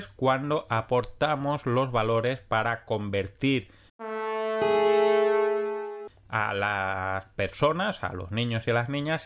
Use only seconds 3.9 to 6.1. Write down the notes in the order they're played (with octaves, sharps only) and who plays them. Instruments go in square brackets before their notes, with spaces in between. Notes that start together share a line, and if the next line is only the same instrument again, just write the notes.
[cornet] A3
[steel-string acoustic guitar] G#4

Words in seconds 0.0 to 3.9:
es cuando aportamos los valores para convertir